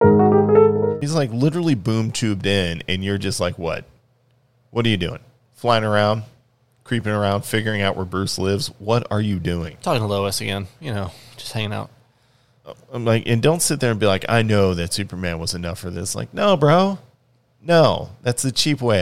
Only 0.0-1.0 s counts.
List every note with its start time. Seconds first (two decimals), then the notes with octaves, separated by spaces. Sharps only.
0.01 G#2 D#3 G#3 A#4
0.19 F#4
0.32 G4
0.38 G#4
0.49 G#4
0.55 A4
0.75 A4
0.82 A#4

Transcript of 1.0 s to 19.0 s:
he's like literally boom tubed in, and you're just like, what? What are you doing? Flying around, creeping around, figuring out where Bruce lives. What are you doing? Talking to Lois again, you know, just hanging out. I'm like, and don't sit there and be like, I know that Superman was enough for this. Like, no, bro. No, that's the cheap way